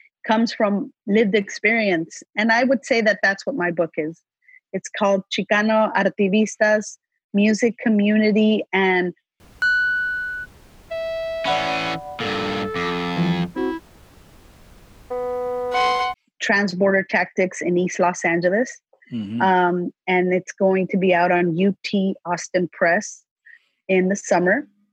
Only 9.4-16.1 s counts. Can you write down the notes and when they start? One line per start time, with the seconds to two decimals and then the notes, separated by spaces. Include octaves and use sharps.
9.62 F#6
10.91 E5
11.45 E3 C#4 D5 F#5 B5
12.20 G2 A#2 A4
12.76 F2 D6
13.17 E3 F3 G3
13.56 C4 E4 F#4
15.11 B3
15.73 F#5 C6